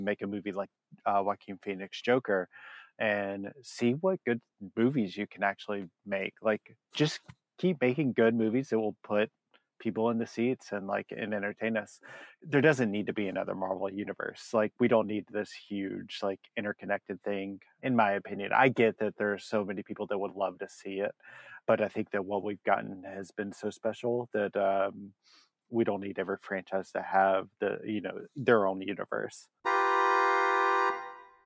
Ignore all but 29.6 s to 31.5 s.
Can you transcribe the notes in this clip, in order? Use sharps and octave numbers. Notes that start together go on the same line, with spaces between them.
F4 G4 B4 A#5